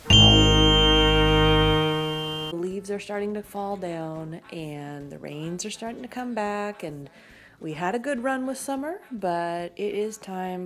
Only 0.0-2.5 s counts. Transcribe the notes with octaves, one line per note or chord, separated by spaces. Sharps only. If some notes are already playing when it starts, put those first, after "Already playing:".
G#1 D#3 F7 G7